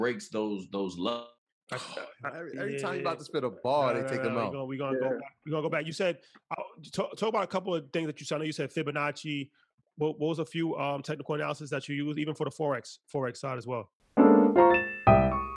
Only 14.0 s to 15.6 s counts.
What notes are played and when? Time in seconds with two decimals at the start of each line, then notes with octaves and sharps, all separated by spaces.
14.17 G#3 A#3 B3 C#4 D4 A4
14.56 F4 C5 A#5 C#6
14.70 A6 E7
15.07 C2 G4 E5 G5 D#6 D#7
15.32 C#6